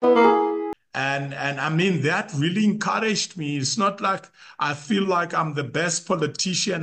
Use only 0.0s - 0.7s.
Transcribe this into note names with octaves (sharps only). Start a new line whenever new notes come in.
B3 E4
A#3
G#4